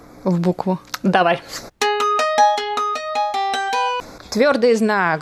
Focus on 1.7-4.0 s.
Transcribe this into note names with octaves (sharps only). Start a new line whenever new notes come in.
G#4
D#6
D#5
G#5
G#4
D#6
D#5
G#5
G4
G5
B4